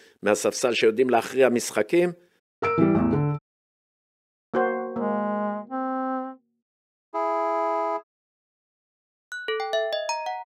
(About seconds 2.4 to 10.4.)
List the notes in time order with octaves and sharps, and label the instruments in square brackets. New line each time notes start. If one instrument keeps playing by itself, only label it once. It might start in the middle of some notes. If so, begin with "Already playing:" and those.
[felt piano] A#4 E6 D7
E3 G3
A1 E2
D3
[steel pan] A#3 F#4 C5
[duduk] G#3 [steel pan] A#3
[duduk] C4
[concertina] E4 G#4
[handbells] F#6
A4
G5
E5
D#5
A#5
F#5